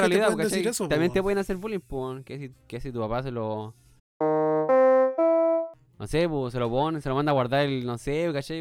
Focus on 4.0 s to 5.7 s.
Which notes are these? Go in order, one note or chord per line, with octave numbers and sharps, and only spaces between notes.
D#3
C4
E4